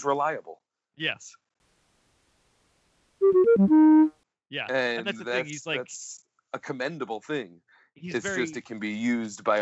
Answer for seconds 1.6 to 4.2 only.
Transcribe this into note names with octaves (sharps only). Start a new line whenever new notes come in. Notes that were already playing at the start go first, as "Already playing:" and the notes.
G4
F#4
A#4
G3
D#4